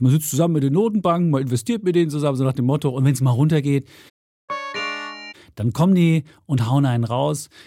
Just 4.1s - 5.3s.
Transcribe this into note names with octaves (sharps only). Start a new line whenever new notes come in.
D4 C#5 C#6
G#3 D4 F5 A#6 D7 F7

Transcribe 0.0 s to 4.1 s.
Man sitzt zusammen mit den Notenbanken, man investiert mit denen zusammen, so nach dem Motto, und wenn es mal runtergeht,